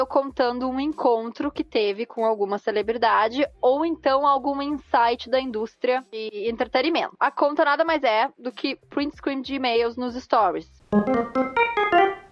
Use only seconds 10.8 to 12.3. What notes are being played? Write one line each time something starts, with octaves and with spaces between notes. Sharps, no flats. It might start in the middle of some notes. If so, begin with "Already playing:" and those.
G#3
C4
A#3
C4
A#4
G#4
F4
G4